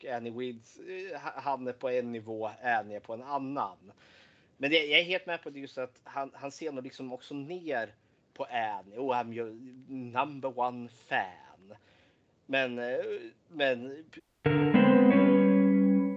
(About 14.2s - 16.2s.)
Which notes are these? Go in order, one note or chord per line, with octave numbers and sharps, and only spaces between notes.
D3 A#4
G#3 B3 C4 B4 C5
G3 C#4 B4 C#5